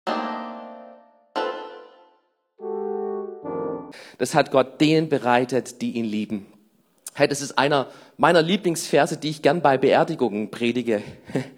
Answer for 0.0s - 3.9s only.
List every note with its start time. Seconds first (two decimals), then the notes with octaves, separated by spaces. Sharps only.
0.07 A3 A#3 C4 D4 D#4
1.36 C4 F4 A4 B4
2.61 G#3 F#4 G4 A4
3.44 A1 F2 D#3 D4 A#4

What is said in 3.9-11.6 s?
das hat Gott denen bereitet, die ihn lieben. Hey, das ist einer meiner Lieblingsverse, die ich gern bei Beerdigungen predige.